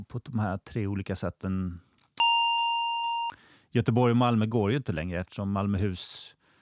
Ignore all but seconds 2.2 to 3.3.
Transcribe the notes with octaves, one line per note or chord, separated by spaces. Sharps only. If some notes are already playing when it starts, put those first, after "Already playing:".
Already playing: A#5 F7
A#5
A#5